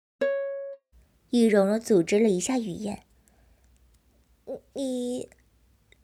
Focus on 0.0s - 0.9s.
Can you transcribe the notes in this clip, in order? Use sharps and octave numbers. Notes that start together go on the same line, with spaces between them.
C#5